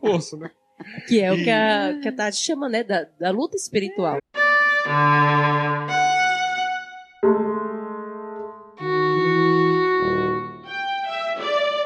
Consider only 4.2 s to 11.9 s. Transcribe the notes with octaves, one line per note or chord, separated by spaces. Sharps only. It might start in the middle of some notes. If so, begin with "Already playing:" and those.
D5
D3
F#5
G#3 A3
D#3 F#4
E3
D#1
G5
E5
D5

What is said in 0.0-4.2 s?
fosso, né? Que é e... o que a, que a Tati chama, né, da, da luta espiritual,